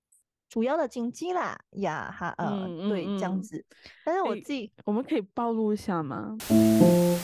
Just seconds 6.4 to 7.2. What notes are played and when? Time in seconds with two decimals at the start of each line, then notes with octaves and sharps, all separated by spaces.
6.50 A2
6.80 F3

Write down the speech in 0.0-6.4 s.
主要的经济啦呀，哈呃，嗯对，这样子。但是我自己，我们可以暴露一下吗？